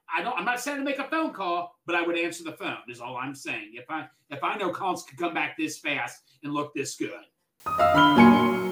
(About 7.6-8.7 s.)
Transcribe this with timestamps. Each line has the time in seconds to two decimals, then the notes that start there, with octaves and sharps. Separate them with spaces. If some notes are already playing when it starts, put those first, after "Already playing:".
7.66 D#6
7.78 D#5 F5 E6
7.93 D3 B5 F6 G7
8.15 A#2 F#3 A#3 G#5 C6 C#7
8.33 F#3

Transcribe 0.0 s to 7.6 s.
I don't. I'm not saying to make a phone call, but I would answer the phone. Is all I'm saying. If I if I know Collins could come back this fast and look this good,